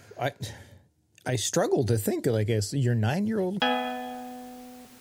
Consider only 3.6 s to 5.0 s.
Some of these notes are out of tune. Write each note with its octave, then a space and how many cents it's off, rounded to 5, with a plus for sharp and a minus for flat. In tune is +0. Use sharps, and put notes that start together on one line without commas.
B3 +15 E5 -40 G#5 -15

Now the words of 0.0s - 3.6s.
I, I struggle to think like as your nine year old.